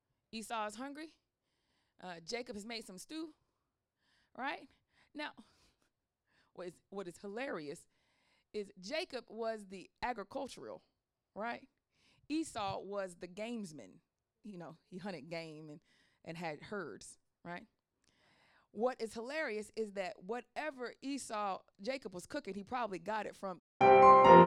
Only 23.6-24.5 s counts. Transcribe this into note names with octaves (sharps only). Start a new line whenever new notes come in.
C3 G3 C4 G5
C6
C3 F3 A#3 A#5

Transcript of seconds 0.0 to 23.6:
Esau is hungry. Uh, Jacob has made some stew, right? Now, what is, what is hilarious is Jacob was the agricultural, right? Esau was the gamesman. You know, he hunted game and, and had herds, right? what is hilarious is that whatever Esau, Jacob was cooking, he probably got it from